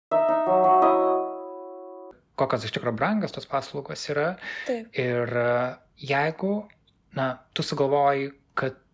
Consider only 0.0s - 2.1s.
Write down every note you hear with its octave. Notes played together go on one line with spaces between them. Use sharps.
D#4 E5
D#4
F#3
F#3
E4 D#5